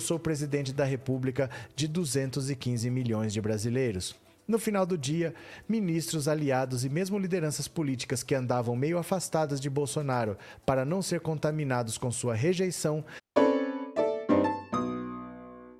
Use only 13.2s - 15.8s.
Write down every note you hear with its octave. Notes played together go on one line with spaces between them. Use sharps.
C4 C#4 A4 B4 C#5 D5
A4 D5 E5
G2 C4 D4 D#4
A5
B1 D#6